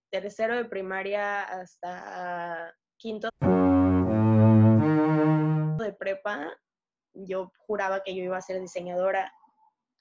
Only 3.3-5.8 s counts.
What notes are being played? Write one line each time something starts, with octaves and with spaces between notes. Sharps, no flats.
F#2
A2
D#3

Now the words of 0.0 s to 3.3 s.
tercero de primaria hasta quinto